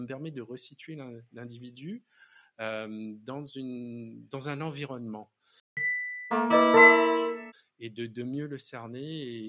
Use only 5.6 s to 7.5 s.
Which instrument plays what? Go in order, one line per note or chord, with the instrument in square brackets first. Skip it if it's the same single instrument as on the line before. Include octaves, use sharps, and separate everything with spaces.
[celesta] B6
[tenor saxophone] A3 [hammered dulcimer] A#3
[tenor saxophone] E4 [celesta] B4 D#5 D6
[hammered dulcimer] A4 E5 [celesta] A#4 C6